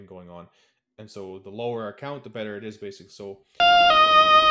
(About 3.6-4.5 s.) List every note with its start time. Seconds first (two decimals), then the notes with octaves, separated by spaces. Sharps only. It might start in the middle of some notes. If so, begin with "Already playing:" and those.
Already playing: F5
3.91 D#5